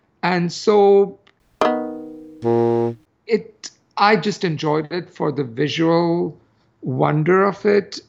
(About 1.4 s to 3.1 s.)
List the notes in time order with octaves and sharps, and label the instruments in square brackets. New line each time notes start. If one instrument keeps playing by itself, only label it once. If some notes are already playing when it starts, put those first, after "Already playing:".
[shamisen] D#3 B3
[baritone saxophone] A#2